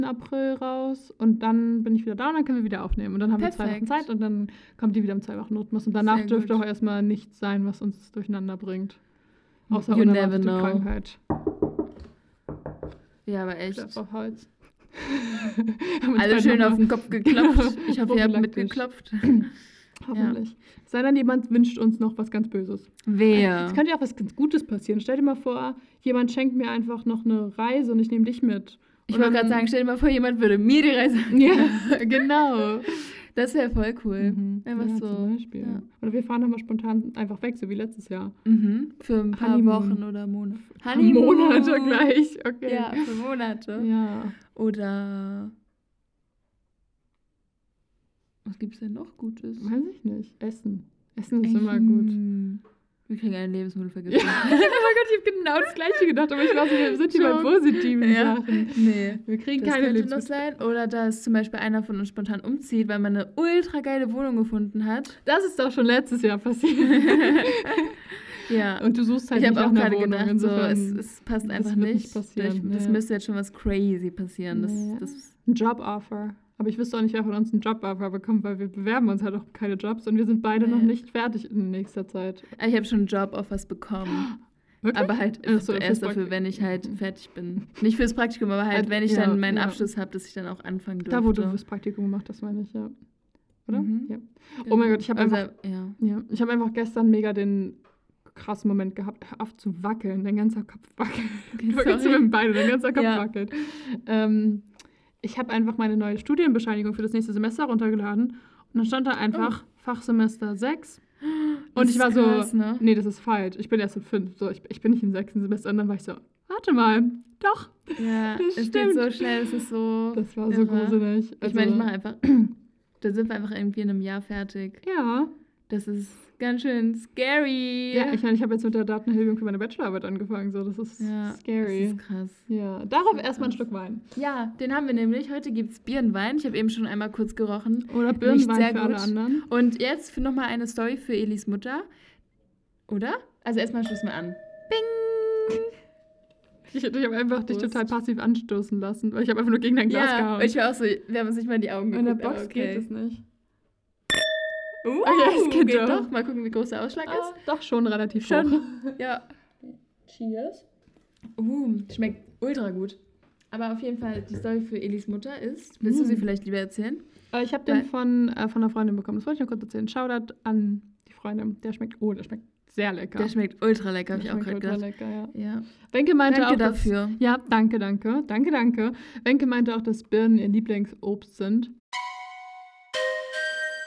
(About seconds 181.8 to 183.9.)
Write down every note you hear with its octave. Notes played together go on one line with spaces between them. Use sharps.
F#5 B5 C6 C#7
C5 D#5 C6
D#5 G6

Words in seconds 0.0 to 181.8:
April raus und dann bin ich wieder da und dann können wir wieder aufnehmen und dann haben wir zwei Wochen Perfekt. Zeit und dann kommt die wieder im zwei Wochen Rhythmus und danach dürfte auch erstmal nichts sein, was uns durcheinander bringt. Außer You never know. Krankheit. Ja, aber echt. Klopf auf Holz. Alle schön auf den Kopf geklopft. Ich hoffe, ihr habt mitgeklopft. Hoffentlich. Sei dann jemand wünscht uns noch was ganz Böses. Wer? Es könnte ja auch was ganz Gutes passieren. Stell dir mal vor, jemand schenkt mir einfach noch eine Reise und ich nehme dich mit. Ich wollte gerade sagen, stell dir mal vor, jemand würde mir die Reise. Ja, genau. Das wäre voll cool. Mhm. Einfach ja, so. Zum Beispiel. Ja. Oder wir fahren dann mal spontan einfach weg, so wie letztes Jahr. Mhm. Für ein paar Honeymoon. Wochen oder Monate. Monate gleich. Okay. Ja, für Monate. Ja. Oder. Was gibt's denn noch Gutes? Weiß ich nicht. Essen. Essen ist immer gut. Wir kriegen eine Lebensmittelvergiftung. Ja, oh mein Gott, ich habe genau das Gleiche gedacht, aber ich weiß nicht, wir sind hier bei positiven Ja. Sachen. Nee. Wir kriegen Das keine könnte noch sein. Oder dass zum Beispiel einer von uns spontan umzieht, weil man eine ultra geile Wohnung gefunden hat. Das ist doch schon letztes Jahr passiert. Ja. Und du suchst halt ich nicht auch nach Wohnung. gedacht, so, es, es passt einfach nicht nicht. passieren, Das nee. müsste jetzt schon was crazy passieren. Das, das, ein Joboffer. Aber ich wüsste auch nicht, wer von uns einen Joboffer bekommt, weil wir bewerben uns halt auch keine Jobs und wir sind beide Nee. noch nicht fertig in nächster Zeit. ich habe schon Job-Offers bekommen. Wirklich? Aber halt so, erst dafür, Praktikum. wenn ich halt fertig bin. Nicht fürs Praktikum, aber halt, Halt, wenn ich ja, dann meinen ja. Abschluss habe, dass ich dann auch anfangen dürfte. Da, wo du das Praktikum gemacht hast, meine ich, ja. Oder? Mhm. Ja. Oh mein Gott, ich habe also, einfach, Ja. ja, ich habe einfach gestern mega den krassen Moment gehabt, hör auf zu wackeln, dein ganzer Kopf wackelt. Okay, sorry. mit Beine, dein ganzer Kopf wackelt. Ähm, ich habe einfach meine neue Studienbescheinigung für das nächste Semester runtergeladen und dann stand da einfach Fachsemester 6. Und Das ich war ist so, krass, ne? nee, das ist falsch. Ich bin erst in 5. So, ich, ich bin nicht im sechsten Semester. Und dann war ich so, warte mal, doch. Ja, Das es stimmt. geht so schnell, es ist so. Das war so irre. gruselig. Ich meine, ich mache einfach. da sind wir einfach irgendwie in einem Jahr fertig. Ja. Das ist ganz schön scary. Ja, ich meine, ich habe jetzt mit der Datenerhebung für meine Bachelorarbeit angefangen. So, das ist Ja, scary. Das ist krass. ja, darauf erstmal ein. Stück Wein. Ja, den haben wir nämlich. Heute gibt es Bier und Wein. Ich habe eben schon einmal kurz gerochen. Oder Birnenwein sehr für alle gut. anderen. Und jetzt nochmal eine Story für Elis Mutter. Oder? Also erstmal stoßen wir an. Bing! Ich, ich habe einfach dich Prost. total passiv anstoßen lassen, weil ich habe einfach nur gegen dein Glas Ja, gehauen. ich war auch so, wir haben uns nicht mal in die Augen In der geguckt. Box okay. geht es nicht. Uh, Okay, es geht doch. doch. Mal gucken, wie groß der Ausschlag Ah, ist. doch schon relativ Schon. hoch. Ja. Cheers. Uh, schmeckt ultra gut. Aber auf jeden Fall, die Story für Elis Mutter ist. Willst du Mm. sie vielleicht lieber erzählen? Äh, Ich habe den von, äh, von einer Freundin bekommen. Das wollte ich noch kurz erzählen. Shoutout an die Freundin. Der schmeckt, oh, der schmeckt sehr lecker. Der schmeckt ultra lecker, habe ich auch gerade gedacht. lecker, ja. Ja. Wenke meinte Danke auch, dass- dafür. Ja, danke, danke. Danke, danke. Wenke meinte auch, dass Birnen ihr Lieblingsobst sind.